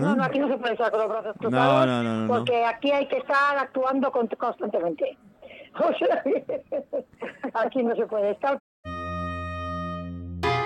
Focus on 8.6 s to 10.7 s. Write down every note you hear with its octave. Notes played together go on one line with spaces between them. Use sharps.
F2 D#5
B2 F4 G4 G#4 B5